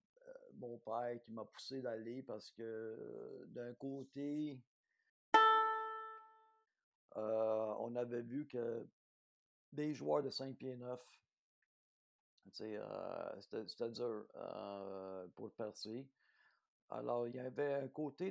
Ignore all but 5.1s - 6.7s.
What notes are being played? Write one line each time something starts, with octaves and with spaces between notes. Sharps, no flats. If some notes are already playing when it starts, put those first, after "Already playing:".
A4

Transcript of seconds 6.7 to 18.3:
on avait vu que des joueurs de 5 pieds 9, tu sais, euh, c'était dur pour partir. Alors, il y avait un côté